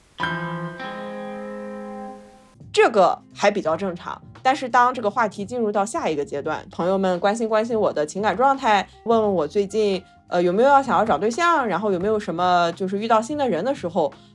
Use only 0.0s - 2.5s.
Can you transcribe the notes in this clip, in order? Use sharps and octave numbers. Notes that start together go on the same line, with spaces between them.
E3 F3 B5 G6
G#3 C4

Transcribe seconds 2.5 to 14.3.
这个还比较正常。但是当这个话题进入到下一个阶段，朋友们关心关心我的情感状态，问问我最近。呃，有没有要想要找对象，然后有没有什么就是遇到新的人的时候，